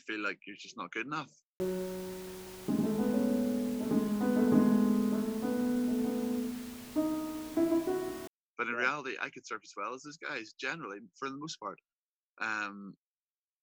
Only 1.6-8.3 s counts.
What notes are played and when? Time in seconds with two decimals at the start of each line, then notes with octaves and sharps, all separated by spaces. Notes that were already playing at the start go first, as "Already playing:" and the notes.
Already playing: F#3
2.68 G#3
2.79 G#3
2.83 A3
2.98 B3
3.13 C#4
3.80 A3
3.91 G#3
4.21 B3
4.36 A3
4.52 G#3
5.12 A3
5.42 B3
5.88 A3
6.04 B3
6.96 D#4
7.57 E4
7.71 E4
7.87 F#4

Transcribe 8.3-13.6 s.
but in reality, I could surf as well as those guys, generally, for the most part. Um,